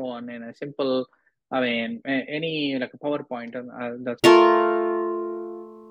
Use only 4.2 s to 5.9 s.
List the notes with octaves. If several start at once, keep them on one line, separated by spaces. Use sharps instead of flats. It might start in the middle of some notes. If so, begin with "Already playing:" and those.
A3 F4 A#4